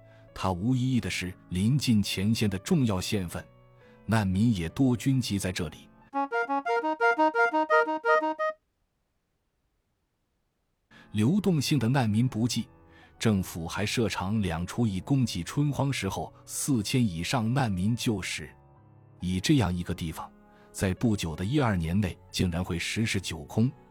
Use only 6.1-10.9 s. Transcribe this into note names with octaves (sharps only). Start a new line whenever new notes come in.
C#4
A#4 F5
C#4
A#4 F5
D#4
A#4 F5
D#4
A#4 F5
D#4
A#4 D#5
D#4
A#4 D#5
D#4
D#5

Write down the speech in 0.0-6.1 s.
它无疑的是临近前线的重要县份，难民也多聚集在这里，